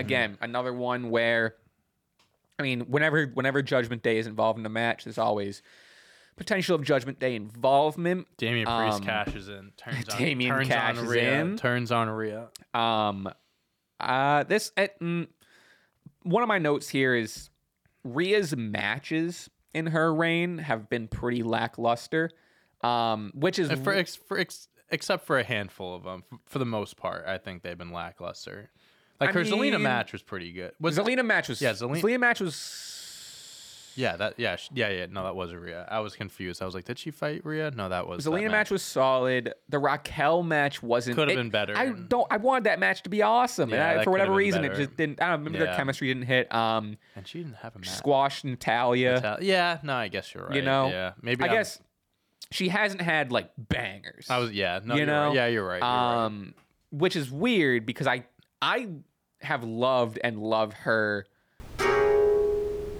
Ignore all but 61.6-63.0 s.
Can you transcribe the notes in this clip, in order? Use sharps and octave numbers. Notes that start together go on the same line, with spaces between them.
E4 G4 G#4 A#4 B4 C#5